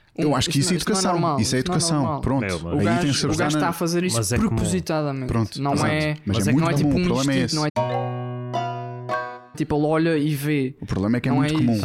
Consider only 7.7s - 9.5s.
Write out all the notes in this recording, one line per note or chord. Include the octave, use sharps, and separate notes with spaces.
B2 D#5 A#5
B4 C#5 G5
B3 F5 B5
B3 F#4 D#5 C#6 G6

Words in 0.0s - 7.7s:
eu não- acho que isso é não- não educação. normal, isso é não educação. normal. Pronto, mas- O gajo, que o gajo está a fazer isso Mas é propositadamente. Pronto, não exato. é, Mas é não muito é tipo comum, um o problema é instinto, não é